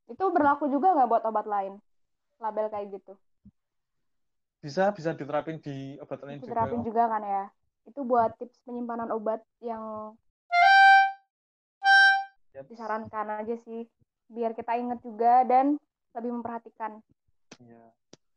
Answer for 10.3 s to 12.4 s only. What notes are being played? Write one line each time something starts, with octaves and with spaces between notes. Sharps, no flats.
F5
G5
G5